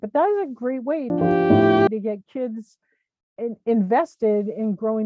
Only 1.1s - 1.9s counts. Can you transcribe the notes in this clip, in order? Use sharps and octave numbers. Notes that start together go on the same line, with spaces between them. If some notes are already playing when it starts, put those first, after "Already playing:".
Already playing: F3 D4
F3 G4
A2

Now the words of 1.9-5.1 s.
to get kids in, invested in growing